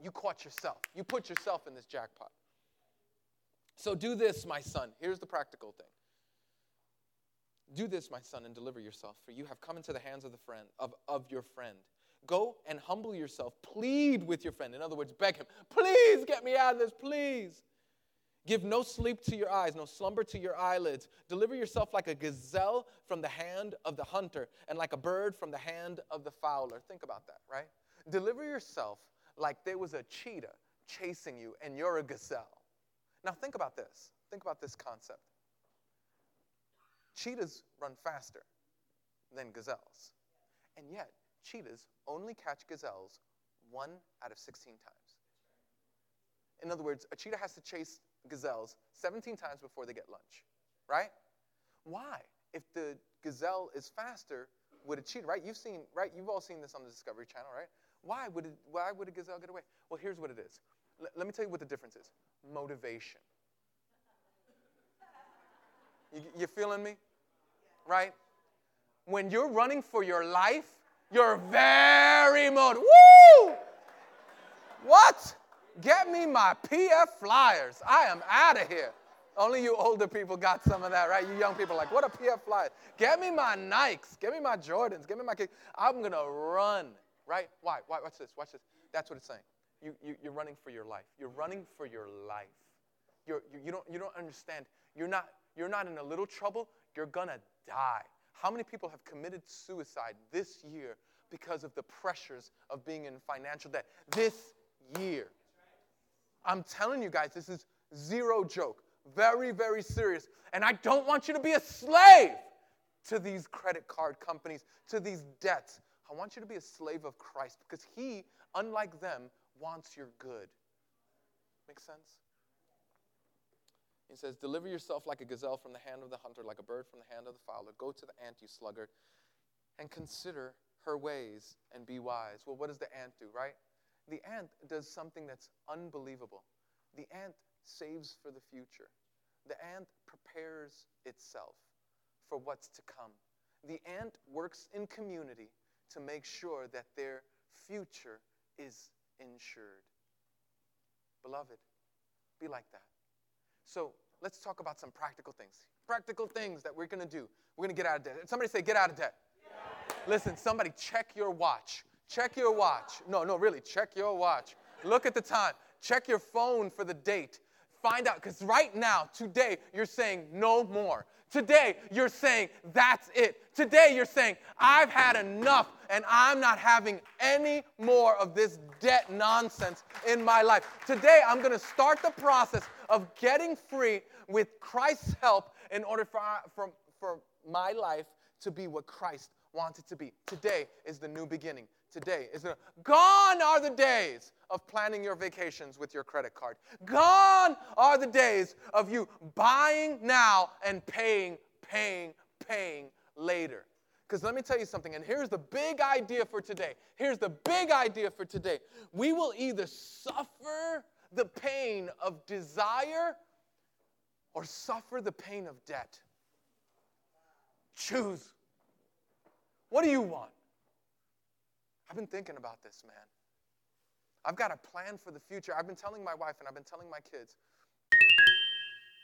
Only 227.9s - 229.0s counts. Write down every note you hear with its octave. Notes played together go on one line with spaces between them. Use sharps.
A#6
E7
F7
G#6
G7